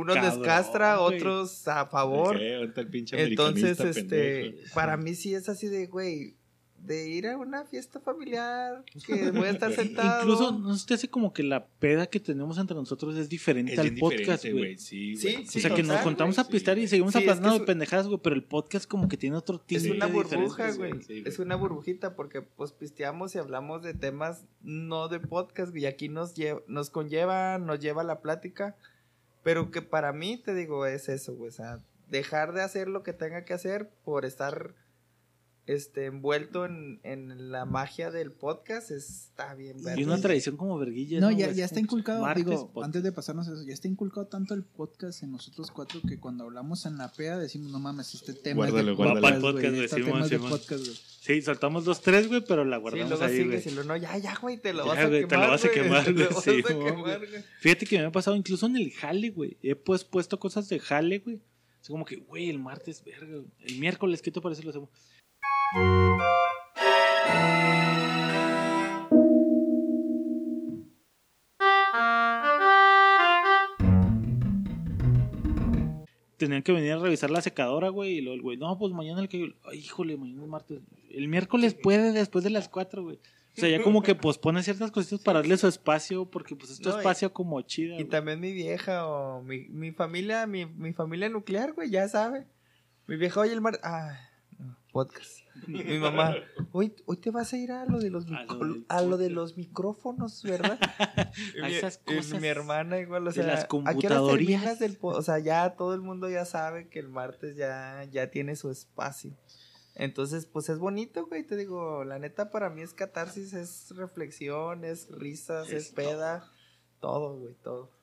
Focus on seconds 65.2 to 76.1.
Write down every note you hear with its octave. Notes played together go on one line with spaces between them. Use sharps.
G#5 C#6
F#2 F#4 A#4 C6
C5 F5 D6
G4 C#5 D#5 E5 A#5 B5 G#6
E3 B3 D4 F4 A#5 E6
G3 E4
B3 D#4 E4
G4
A#3
D4
G4
F4
G4
F#2
A2
B2
G3
E3
F#2
B2
G#3
C#2
D#4
D#1
D#3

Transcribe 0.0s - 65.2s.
cabrón, descastra, güey. otros a favor. Ok, ahorita el pinche Entonces, este, pendejo. para mí sí es así de, güey, de ir a una fiesta familiar, que voy a estar sentado. Incluso no se te hace como que la peda que tenemos entre nosotros es diferente Es al podcast, güey. Sí, Sí, o sea, que nos contamos a pistear y seguimos Sí, es que es- de pendejadas, güey, pero el podcast como que tiene otro Es tinte una diferente, burbuja, güey. Es una burbujita porque pues pisteamos y hablamos de temas no de podcast, güey. Y aquí nos, lle- nos conlleva, nos lleva la plática Pero que para mí, te digo, es eso, güey. O sea, dejar de hacer lo que tenga que hacer por estar este, envuelto en, en la magia del podcast está bien Y verga. una tradición como verguilla. No, ya, ya está inculcado, martes, digo, podcast. antes de pasarnos a eso, ya está inculcado tanto el podcast en nosotros cuatro que cuando hablamos en la pea decimos, no mames, este tema Guárdalo, es de guárdalo. podcast, güey, este podcast, güey. Sí, soltamos dos, tres, güey, pero la Sí, guardamos luego ahí, güey. diciendo, no, ya, ya, güey, te lo Ya, vas a güey, te quemar. lo vas a güey, quemar, te lo güey, vas sí, a güey. quemar, güey. Fíjate que me ha pasado incluso en el jale, güey. He pues puesto cosas de jale, güey. Es como que, güey, el martes, verga. El miércoles, ¿qué te parece? Lo hacemos.